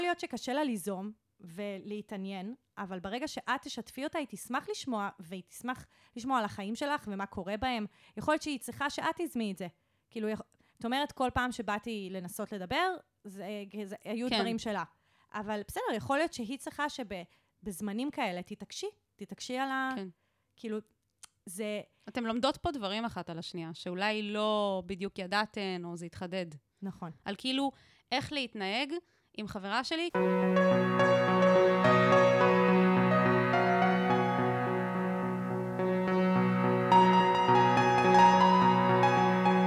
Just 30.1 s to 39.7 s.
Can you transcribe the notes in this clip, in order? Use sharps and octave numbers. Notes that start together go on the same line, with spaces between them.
F#3 B4
F#3
C#5
B2
B2 C#5
F#3
C#5
F#3
B2 D#5
B2 C#5
F#3 B4
F#3
B2
D#5
B2
F#3 F5
F#3 F#5
B2 G#5
B2
F#3
F#3
B2
B2
F#3
F#3
B2
B2
F#3 A#5
A#5
F#3
A#5
B2
G#5
B2 G#5
G#5
F#3
G#5
A#5
F#3
B5
B2 A#5
B2
G#5
F#3
F#3 G#5